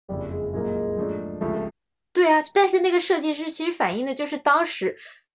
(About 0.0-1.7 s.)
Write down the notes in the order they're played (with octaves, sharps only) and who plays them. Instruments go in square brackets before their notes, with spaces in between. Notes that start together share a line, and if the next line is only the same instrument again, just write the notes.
[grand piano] F#1 F2 C#3 [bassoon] G3
[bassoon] G#3
[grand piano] C2 A#2 F#3 A#3 D#4 [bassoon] G#3
[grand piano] G#2 F3 A3 D4
[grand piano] C#2 C3 F3 [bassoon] A3
[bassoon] A3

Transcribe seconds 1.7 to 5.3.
对啊，但是那个设计师其实反映的就是当时